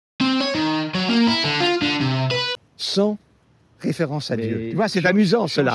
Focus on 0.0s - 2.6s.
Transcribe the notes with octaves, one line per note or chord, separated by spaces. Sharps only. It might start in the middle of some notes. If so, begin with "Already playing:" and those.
C4
C#5
D#3
F#3
A#3
E4
D3
F4
D3
C3
B4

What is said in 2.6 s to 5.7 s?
sans référence à Mais Dieu. Tu vois, c'est je- amusant Je suis cela.